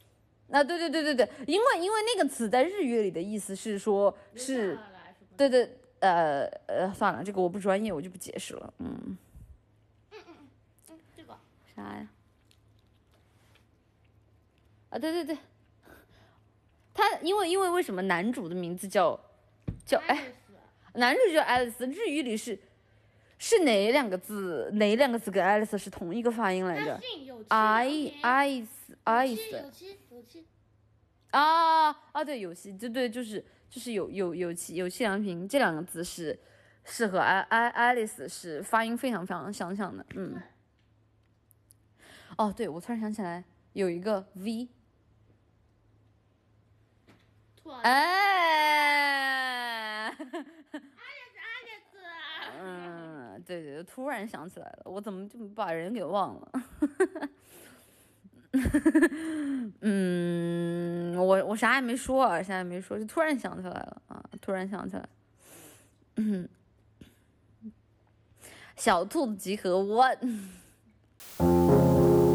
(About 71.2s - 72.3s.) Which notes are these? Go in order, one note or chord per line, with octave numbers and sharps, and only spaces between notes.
F2
C#3 F3 G#3
F2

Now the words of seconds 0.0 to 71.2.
啊，对对对对对，因为因为那个词在日语里的意思是说是。对对，呃呃，算了，这个我不专业，我就不解释了。嗯，嗯嗯，这个啥呀？啊，对对对，他因为因为为什么男主的名字叫叫哎，男主叫爱丽丝，日语里是是哪两个字？哪两个字跟爱丽丝是同一个发音来着？爱爱丝爱啊啊，对，有气，对对，就是就是有有有气有气良平这两个字是是和爱爱爱丽丝是发音非常非常相像的，嗯。哦，对，我突然想起来 有一个 V，突然。哎，爱丽丝，爱丽丝，嗯，对对，突然想起来了，我怎么就把人给忘了？嗯，我我啥也没说啊，啥也没说，就突然想起来了啊，突然想起来。嗯，小兔子集合 one，